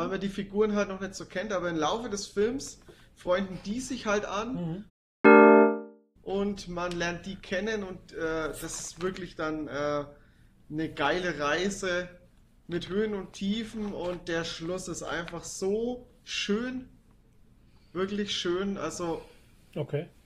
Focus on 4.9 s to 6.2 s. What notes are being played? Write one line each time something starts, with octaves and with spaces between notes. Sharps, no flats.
A3 D4 G4 A#4 D5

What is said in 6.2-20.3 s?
und man lernt die kennen und äh, das ist wirklich dann äh, eine geile Reise mit Höhen und Tiefen und der Schluss ist einfach so schön, wirklich schön, also okay.